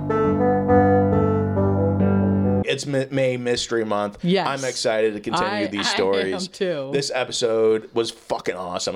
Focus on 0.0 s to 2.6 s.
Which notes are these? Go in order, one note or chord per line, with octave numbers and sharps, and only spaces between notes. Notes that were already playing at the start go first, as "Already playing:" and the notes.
Already playing: G1
A3
G2
B3
G2 B3
G1 A3
G2 G3
E3
D3 G3
A2
B2